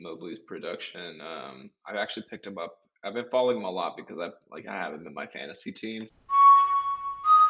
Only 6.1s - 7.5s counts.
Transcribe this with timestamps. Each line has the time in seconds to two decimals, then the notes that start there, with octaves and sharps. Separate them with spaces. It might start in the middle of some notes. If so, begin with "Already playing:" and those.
6.30 C#6
7.25 D#6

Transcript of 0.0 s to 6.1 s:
Mobley's production, um, I've actually picked him up I've been following him a lot because I've like, I have him in my fantasy team,